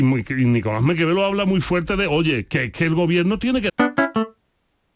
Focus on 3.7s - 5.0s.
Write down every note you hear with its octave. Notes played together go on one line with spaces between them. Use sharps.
B3 D4
C#4 E4
A3